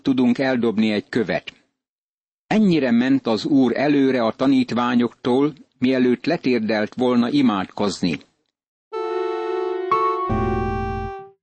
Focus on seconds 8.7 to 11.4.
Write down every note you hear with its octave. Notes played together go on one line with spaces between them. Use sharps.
F4 F#4 A4
A4 C#6
E1 A2 G4